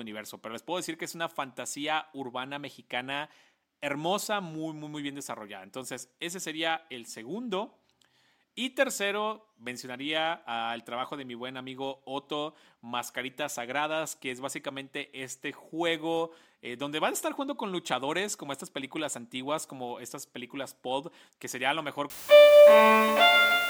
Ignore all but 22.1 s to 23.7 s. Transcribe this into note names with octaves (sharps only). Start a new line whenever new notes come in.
D5
A3
F5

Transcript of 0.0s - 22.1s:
de universo. Pero les puedo decir que es una fantasía urbana mexicana hermosa, muy, muy, muy bien desarrollada. Entonces, ese sería el segundo. Y tercero, mencionaría al trabajo de mi buen amigo Otto, Mascaritas Sagradas, que es básicamente este juego eh, donde van a estar jugando con luchadores, como estas películas antiguas, como estas películas pod, que sería a lo mejor